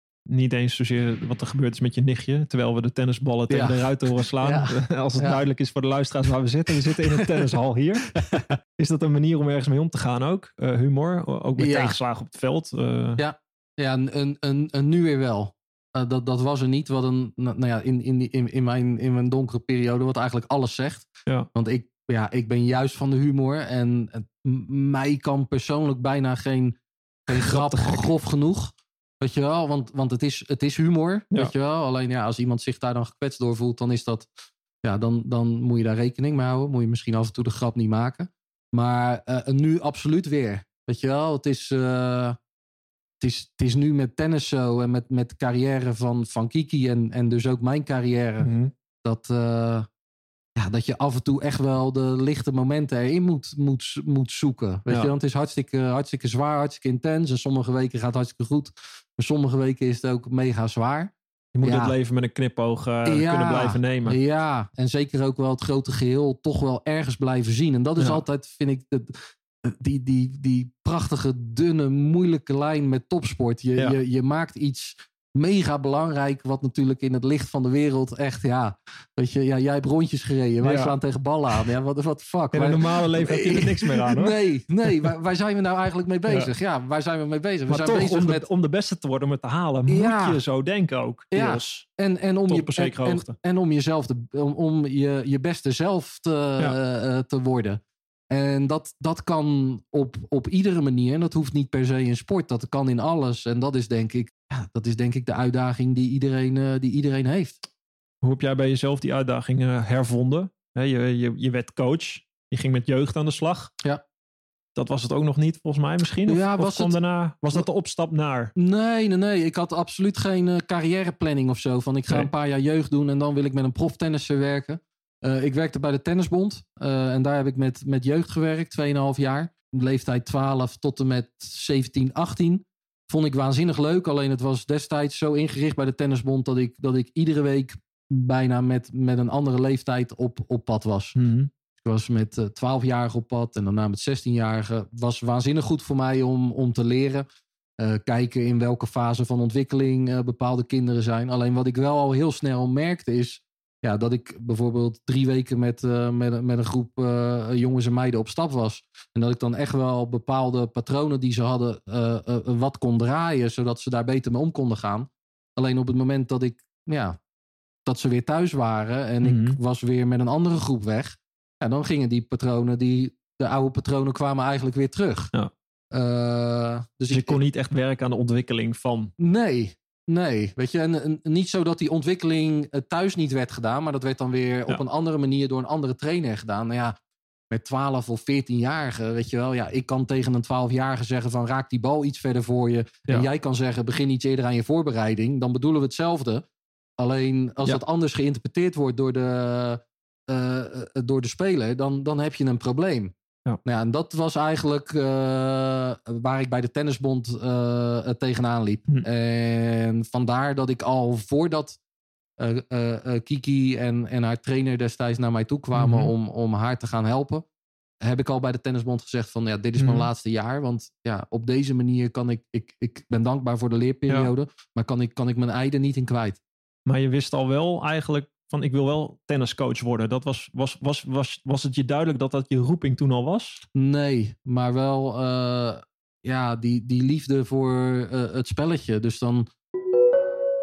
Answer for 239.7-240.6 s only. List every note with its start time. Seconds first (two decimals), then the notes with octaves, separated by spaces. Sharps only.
239.74 F#4
239.93 B4
240.13 C#5